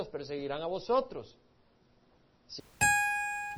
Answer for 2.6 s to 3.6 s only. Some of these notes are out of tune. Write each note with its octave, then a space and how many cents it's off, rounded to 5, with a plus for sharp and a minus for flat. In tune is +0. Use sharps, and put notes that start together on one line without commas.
G#5 -15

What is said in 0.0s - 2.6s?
os perseguirán a vosotros. Si